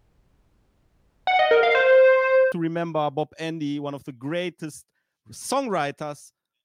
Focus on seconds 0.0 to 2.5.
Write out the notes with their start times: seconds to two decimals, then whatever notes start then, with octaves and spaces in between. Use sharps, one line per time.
1.27 F#5
1.39 D#5
1.51 A#4
1.63 F5
1.75 C5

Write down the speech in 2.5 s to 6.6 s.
to remember Bob Andy, one of the greatest songwriters